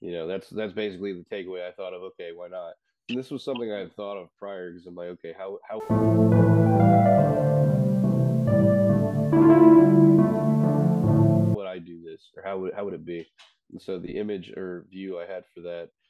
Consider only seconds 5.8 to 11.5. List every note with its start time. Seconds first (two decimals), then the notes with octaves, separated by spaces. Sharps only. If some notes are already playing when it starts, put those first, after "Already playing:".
Already playing: A4
5.89 A2 F3 A3
6.32 A2 E3 A3 B4
6.66 G5
6.75 A2 G3 F5
6.93 E5
7.06 D5
7.18 D3 A3 C5
7.61 C3 G3
8.04 C3 E3 A3
8.47 A2 G3 D5
8.89 D3 A3
9.32 D3 E4
9.36 A3
9.42 F4
9.50 E4
9.76 D3 G3
10.18 D3 A3
10.61 D3 F3 A3
11.04 A2 F3 A3